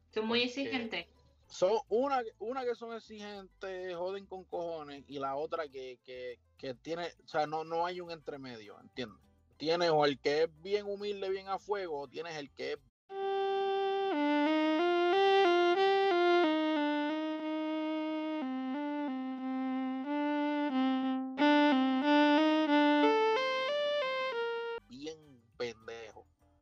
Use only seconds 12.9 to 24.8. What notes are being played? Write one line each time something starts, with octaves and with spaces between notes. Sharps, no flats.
G4
D4
D#4
F4
G4
F4
G4
F4
D#4
D4
D#4
D#4
C4
D4
C4
C4
D4
C4
D4
C4
D4
D#4
D4
A4
C5
D5
C5
A#4